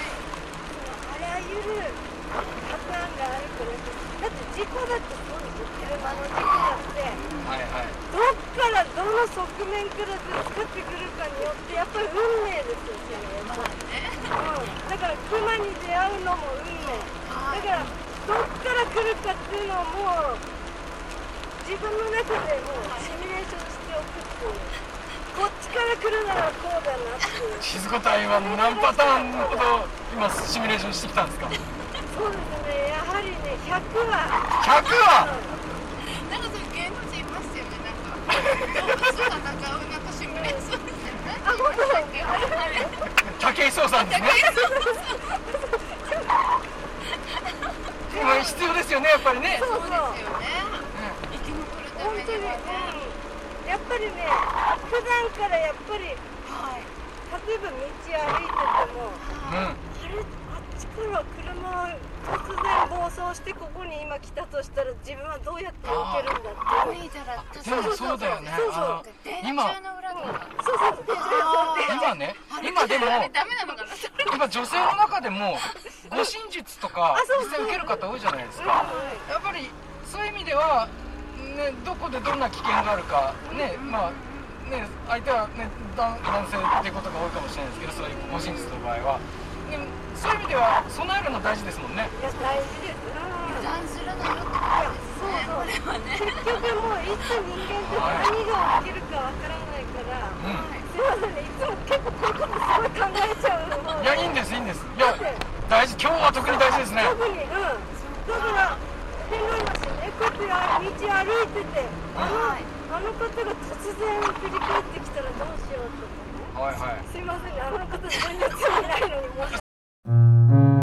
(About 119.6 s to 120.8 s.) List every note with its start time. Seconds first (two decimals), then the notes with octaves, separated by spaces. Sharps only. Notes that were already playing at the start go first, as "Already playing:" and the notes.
120.06 A#2
120.50 C#3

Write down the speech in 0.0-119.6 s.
あらゆるパターンがあるからだって事故だってそうですよ車の事故だってはいはいどっからどの側面からぶつかってくるかによってやっぱり運命ですよそれやっぱり、うん、だから熊に出会うのも運命。だからどっから来るかっていうのをもう自分の中でもうシミュレーションしておくっていうこっちから来るならこうだなっていう。千鶴子隊員は何パターンほど今シミュレーションしてきたんですかそうですね やはりね100は 100は なんかそういう芸能人いますよねなんか動物がなんかなんかシミュレーションしてね。あ本当だあれ武井壮さんですね。も必要ですよねやっぱりね。そうですよね生き残るた本当に、めにはねうん、やっぱりね普段からやっぱりはい。例えば道歩いててもうん。あれあっちから車突然暴走してここに今来たとしたら自分はどうやって避けるんだっていう。見たらでもそう。だよねそうそう。電今柱の裏とかそうそうそう今ね今でも今女性の中でも護身術とか実際受ける方多いじゃないですか。やっぱりそういう意味ではねどこでどんな危険があるかねまあね相手はね男男性っていうことが多いかもしれないですけどそういう護身術の場合はそういう意味では備えるの大事ですもんね。いや大事です。うん。油断するなよってことですねそうそうこれはね。結局もういつ人間って何が起きるかわからないから、うすいませんねいつも結構こういうことすごい考えちゃうのいやいいんですいいんですいや大事今日は特に。大事ですね特に。うんだから変な話ねこうやって道歩いててあの、はいあの方が突然振り返ってきたらどうしようとかねはいはい。すいませんねあの方全然罪ないのに申し訳ない。